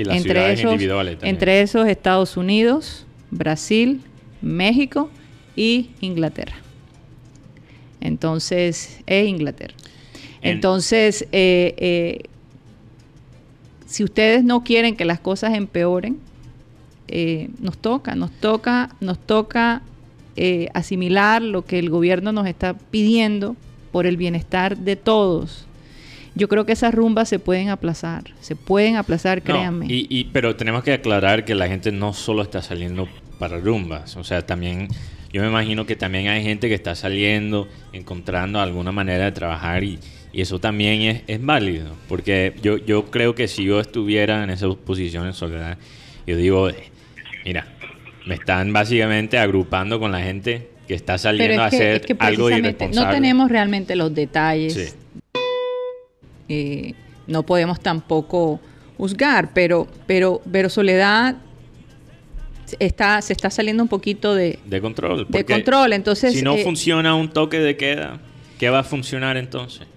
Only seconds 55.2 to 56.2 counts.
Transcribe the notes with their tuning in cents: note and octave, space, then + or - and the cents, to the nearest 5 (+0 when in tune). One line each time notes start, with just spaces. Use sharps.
B4 +15